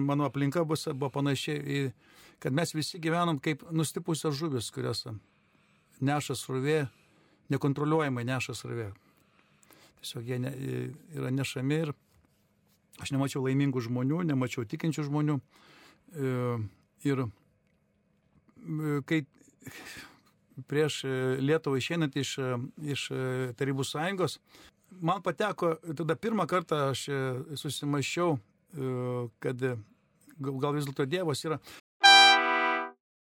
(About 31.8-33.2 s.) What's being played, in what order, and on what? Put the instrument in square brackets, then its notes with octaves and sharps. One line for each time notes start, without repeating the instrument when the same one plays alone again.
[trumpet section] B3 E4 G4 G5